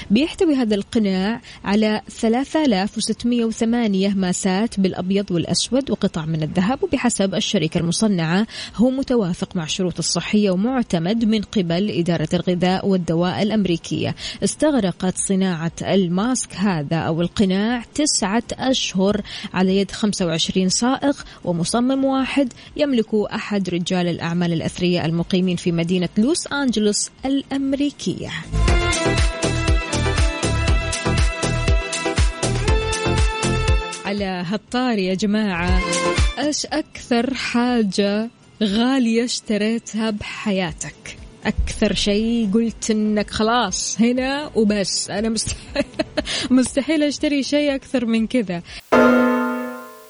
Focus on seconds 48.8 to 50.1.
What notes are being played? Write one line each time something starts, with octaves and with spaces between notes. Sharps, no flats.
B3 A4 C5 D#5 F6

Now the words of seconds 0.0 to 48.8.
بيحتوي هذا القناع على 3608 ماسات بالأبيض والأسود وقطع من الذهب وبحسب الشركة المصنعة هو متوافق مع الشروط الصحية ومعتمد من قبل إدارة الغذاء والدواء الأمريكية. استغرقت صناعة الماسك هذا أو القناع تسعة أشهر على يد 25 سائق ومصمم واحد يملكه أحد رجال الأعمال الأثرياء المقيمين في مدينة لوس أنجلوس الأمريكية. على هالطاري يا جماعة إيش أكثر حاجة غالية اشتريتها بحياتك؟ أكثر شيء قلت إنك خلاص هنا وبس. أنا مستحيل مستحيل أشتري شيء أكثر من كذا.